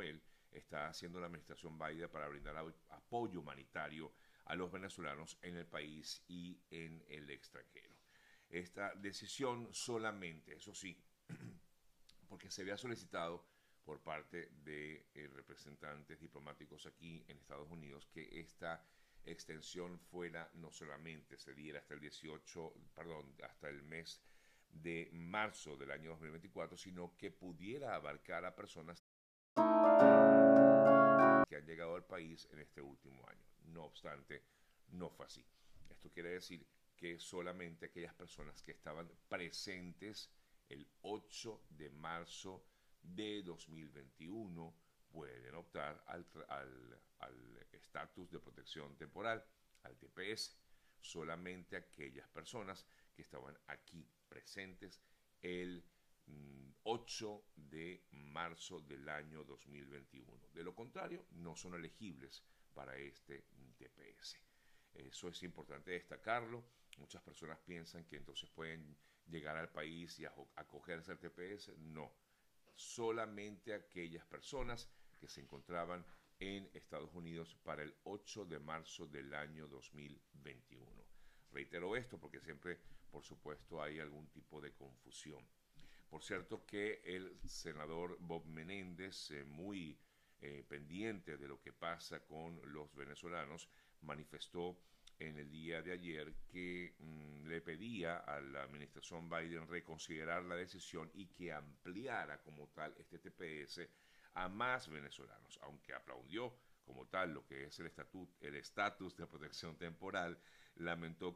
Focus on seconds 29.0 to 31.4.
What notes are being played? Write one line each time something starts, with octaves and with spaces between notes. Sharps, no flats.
A3 D#4 E4
D5 F5
A2 C#3 G3 F#5
C#3
C#4 F5
E4 F#4 G5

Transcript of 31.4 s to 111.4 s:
que han llegado al país en este último año. No obstante, no fue así. Esto quiere decir que solamente aquellas personas que estaban presentes el 8 de marzo de 2021 pueden optar al estatus de protección temporal, al TPS. Solamente aquellas personas que estaban aquí presentes el 8 mm, de marzo del año 2021. De lo contrario, no son elegibles para este TPS. Eso es importante destacarlo. Muchas personas piensan que entonces pueden llegar al país y acogerse al TPS. No, solamente aquellas personas que se encontraban en Estados Unidos para el 8 de marzo del año 2021. Reitero esto porque siempre, por supuesto, hay algún tipo de confusión. Por cierto que el senador Bob Menéndez, eh, muy eh, pendiente de lo que pasa con los venezolanos, manifestó en el día de ayer que mm, le pedía a la administración Biden reconsiderar la decisión y que ampliara como tal este TPS a más venezolanos, aunque aplaudió como tal lo que es el estatus el estatus de protección temporal, lamentó